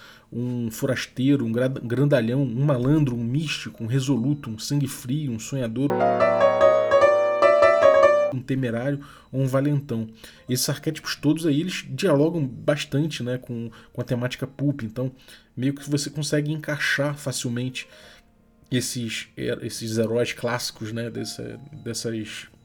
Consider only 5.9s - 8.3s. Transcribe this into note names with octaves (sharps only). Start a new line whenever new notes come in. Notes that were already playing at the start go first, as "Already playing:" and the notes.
Already playing: A2 F#3 B3
D#5 F5
D5 E5
C#5 D#5
C#5 D#5
C#5
D5
D5 E5
D5 E5
C#5 D#5
C#5
D5